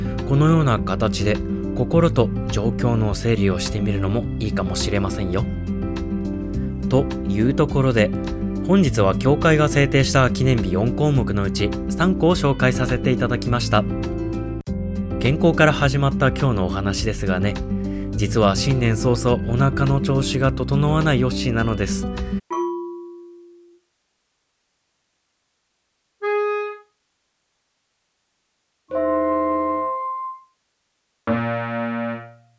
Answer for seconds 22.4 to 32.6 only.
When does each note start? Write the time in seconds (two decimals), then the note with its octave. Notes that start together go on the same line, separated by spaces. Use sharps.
22.51 F4 C#6
26.22 G#4
28.91 E2 D#4 C5 E5 C6
31.27 A#2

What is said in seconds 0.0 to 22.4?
このような形で心と状況の整理をしてみるのもいいかもしれませんよ。というところで 本日は協会が制定した記念日4項目のうち3個を紹介させていただきました。健康から始まった今日のお話ですがね実は新年早々お腹の調子が整わないヨッシーなのです。